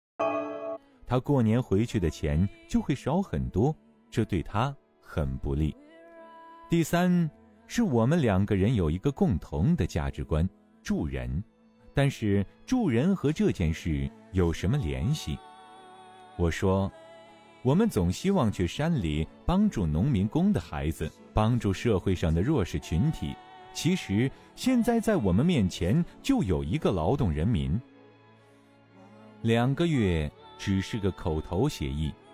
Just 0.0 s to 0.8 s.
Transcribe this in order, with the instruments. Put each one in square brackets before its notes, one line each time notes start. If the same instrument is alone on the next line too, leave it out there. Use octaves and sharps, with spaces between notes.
[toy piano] D4 A4 D5 A5 C#6 [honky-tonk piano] E5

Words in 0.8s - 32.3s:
她过年回去的钱就会少很多，这对她很不利。第三是我们两个人有一个共同的价值观：助人。但是助人和这件事有什么联系？我说。我们总希望去山里帮助农民工的孩子，帮助社会上的弱势群体。其实现在在我们面前就有一个劳动人民。两个月只是个口头协议，